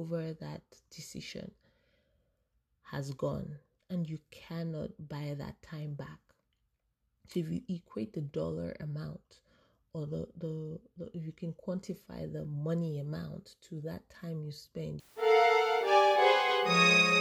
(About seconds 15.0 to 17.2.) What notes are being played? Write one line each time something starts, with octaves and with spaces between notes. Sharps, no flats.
A4 A#4 F5 F#5
G4 D5 G#5
G4 G#4 B4 C5 F#5
F3 G#3 C#5 D#6 A#6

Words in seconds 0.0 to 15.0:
over that decision has gone, and you cannot buy that time back. So if you equate the dollar amount or the, the, the you can quantify the money amount to that time you spend,